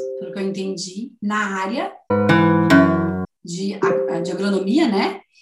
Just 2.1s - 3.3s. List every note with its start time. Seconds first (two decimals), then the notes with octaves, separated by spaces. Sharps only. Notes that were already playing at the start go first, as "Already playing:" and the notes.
Already playing: G#2 B4
2.29 E3
2.70 F#2